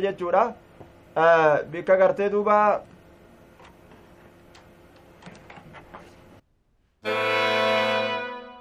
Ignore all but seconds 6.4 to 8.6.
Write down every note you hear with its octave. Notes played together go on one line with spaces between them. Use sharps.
A2 A3 B3 B4 C5